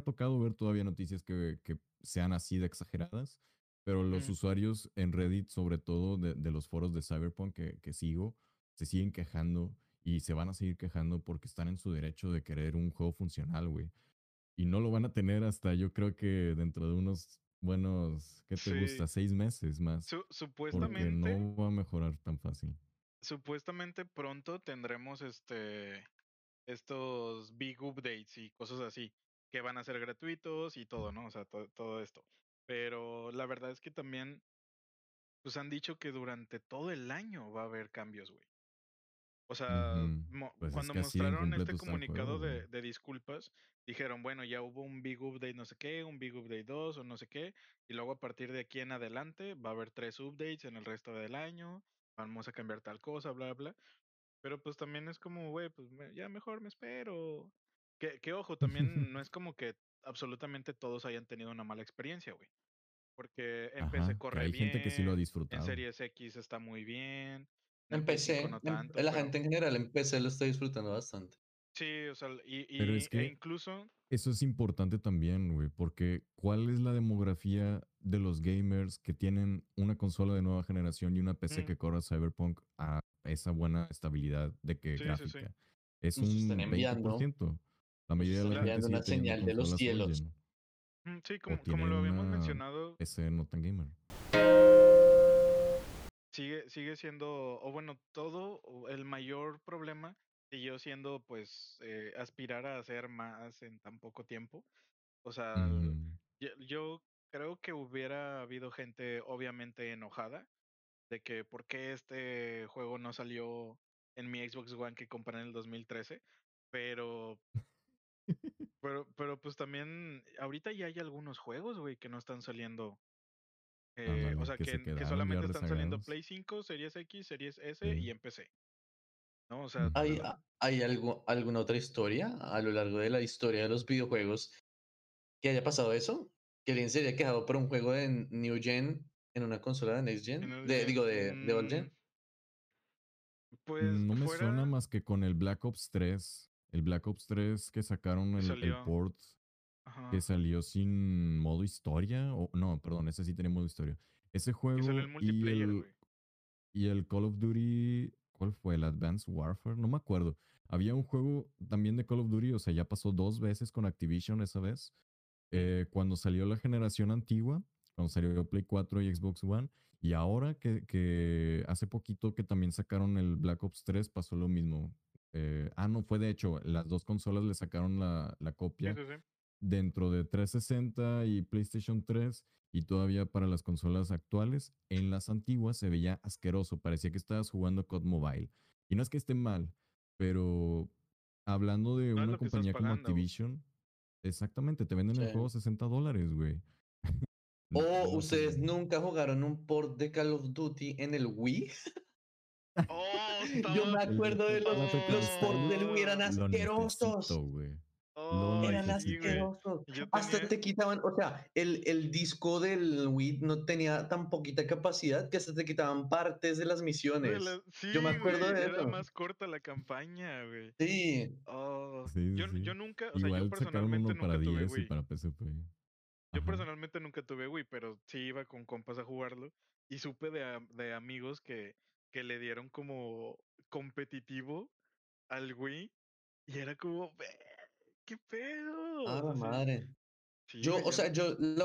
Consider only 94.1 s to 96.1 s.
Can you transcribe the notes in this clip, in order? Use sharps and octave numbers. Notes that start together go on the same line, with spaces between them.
F3 G#3 D#4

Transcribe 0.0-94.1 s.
tocado ver todavía noticias que, que sean así de exageradas, pero los usuarios en Reddit, sobre todo de, los foros de Cyberpunk que, sigo, se siguen quejando y se van a seguir quejando porque están en su derecho de querer un juego funcional, güey. Y no lo van a tener hasta yo creo que dentro de unos buenos, ¿qué te gusta? Seis meses más. supuestamente. Porque no va a mejorar tan fácil. Supuestamente pronto tendremos este estos big updates y cosas así que van a ser gratuitos y todo, ¿no? O sea, todo esto. Pero la verdad es que también, pues han dicho que durante todo el año va a haber cambios, güey. O sea, pues cuando mostraron este comunicado de, de, disculpas, dijeron, bueno, ya hubo un Big Update no sé qué, un Big Update 2 o no sé qué, y luego a partir de aquí en adelante va a haber tres updates en el resto del año, vamos a cambiar tal cosa, bla, bla. Pero pues también es como, güey, pues ya mejor me espero. Que, que ojo, también no es como que absolutamente todos hayan tenido una mala experiencia, güey. Porque en PC corre hay bien. gente que sí lo ha disfrutado. En Series X está muy bien. En PC, la gente en general en PC lo está disfrutando bastante. Sí, o sea, y, y es e incluso... Eso es importante también, güey, porque ¿cuál es la demografía de los gamers que tienen una consola de nueva generación y una PC que corra Cyberpunk a esa buena estabilidad de que gráfica? Es un 20%. La mayoría de la gente una señal de los cielos. Mm, sí, como, como lo habíamos mencionado. PC no tan gamer.